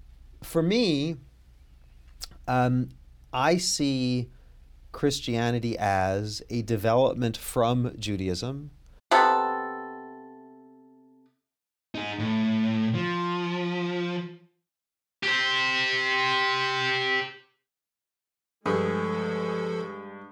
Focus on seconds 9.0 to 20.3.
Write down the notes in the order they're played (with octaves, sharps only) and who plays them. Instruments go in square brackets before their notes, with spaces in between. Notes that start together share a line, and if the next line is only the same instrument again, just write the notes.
[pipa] C3 B3 A4
[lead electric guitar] D#4 G#4
A2
F3
[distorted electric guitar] G4 C5
[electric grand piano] G2 [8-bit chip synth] F3 A4 [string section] G#3 [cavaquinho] G#4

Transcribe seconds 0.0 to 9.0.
for me, um, I see Christianity as a development from Judaism